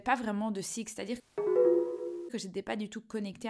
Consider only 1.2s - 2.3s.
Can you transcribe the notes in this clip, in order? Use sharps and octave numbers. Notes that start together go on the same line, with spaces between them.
G#4
F#4
B4
F4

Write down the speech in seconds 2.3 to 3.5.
que j'étais pas du tout connectée